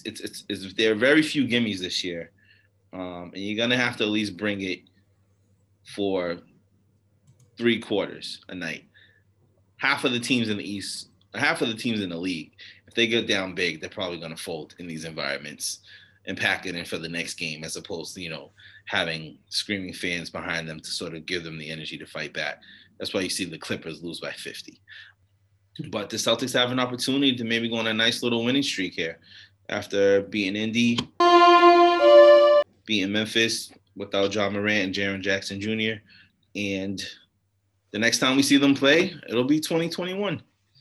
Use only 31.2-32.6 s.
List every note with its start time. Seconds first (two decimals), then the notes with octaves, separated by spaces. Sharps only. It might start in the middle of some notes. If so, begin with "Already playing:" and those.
Already playing: F4
31.62 F4
32.02 D5